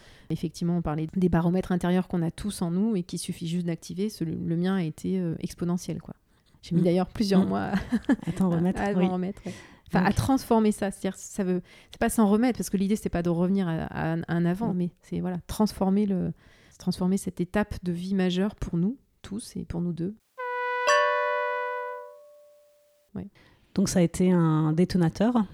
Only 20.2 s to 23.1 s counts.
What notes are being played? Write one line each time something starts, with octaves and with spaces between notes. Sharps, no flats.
B4
D5 C#6 A6